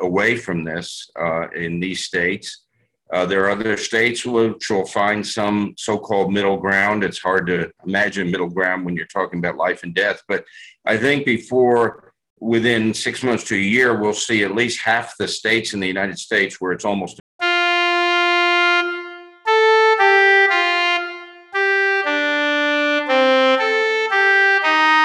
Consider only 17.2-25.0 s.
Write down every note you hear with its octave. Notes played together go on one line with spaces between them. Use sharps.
F4
A4
G4
F4
G4
D4
C4
A4
G4
D#4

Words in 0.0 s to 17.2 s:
away from this uh, in these states. Uh, there are other states which will find some so called middle ground. It's hard to imagine middle ground when you're talking about life and death. But I think before within six months to a year, we'll see at least half the states in the United States where it's almost